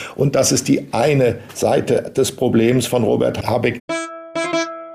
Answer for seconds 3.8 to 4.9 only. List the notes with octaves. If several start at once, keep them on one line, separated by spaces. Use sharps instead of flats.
E4
E4
F4
E4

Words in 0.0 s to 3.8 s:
Und das ist die eine Seite des Problems von Robert Habeck.